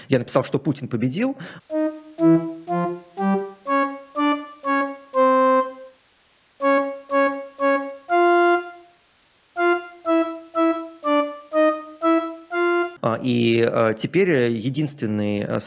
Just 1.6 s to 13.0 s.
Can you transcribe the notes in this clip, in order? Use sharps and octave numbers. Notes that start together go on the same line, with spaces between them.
D#4
E3 E4
F3 F4
G3 G4
C#4 C#5
D4 D5
C#4 C#5
C4 C5
C#4 C#5
C#4 C#5
C#4 C#5
F4 F5
F4 F5
E4 E5
E4 E5
D4 D5
D#4 D#5
E4 E5
F4 F5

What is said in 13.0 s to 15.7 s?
и теперь единственный